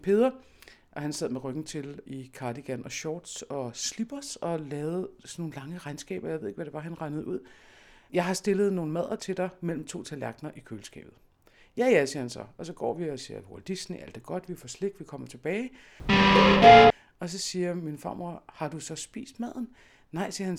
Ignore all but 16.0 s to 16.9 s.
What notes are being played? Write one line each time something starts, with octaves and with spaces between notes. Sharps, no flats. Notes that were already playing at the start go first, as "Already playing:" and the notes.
E2 G3
A4 C5
A#2 D3 A#3 G#4 A4 F5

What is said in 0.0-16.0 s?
Peder, og han sad med ryggen til i cardigan og shorts og slippers og lavede sådan nogle lange regnskaber. Jeg ved ikke, hvad det var, han regnede ud. Jeg har stillet nogle mader til dig mellem to tallerkener i køleskabet. Ja, ja, siger han så. Og så går vi og siger, Walt Disney, alt er godt, vi får slik, vi kommer tilbage.